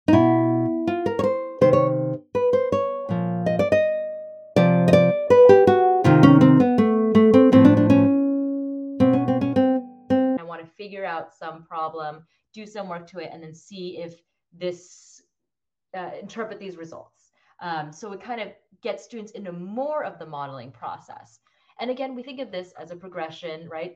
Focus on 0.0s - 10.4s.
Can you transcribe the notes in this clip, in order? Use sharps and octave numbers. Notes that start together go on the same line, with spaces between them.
D#4
B2 E4
F4
A#4
C#5
C5
C3 D#3 C5
C#5
B4
C5
C#5
A#2 F3
D#5
D5
D#5
C3 F3 D5
D#5
D5
B4
G4
F#4
C3 D#3 F4
C#4
C4
B3
A3
A3
C4
A2 F3 C4
D4
D4
C#4
B2 C4
C#4
C4
C#4
C4
C4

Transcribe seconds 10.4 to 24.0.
I want to figure out some problem, do some work to it, and then see if this uh, interpret these results. Um, so it kind of gets students into more of the modeling process. And again, we think of this as a progression, right?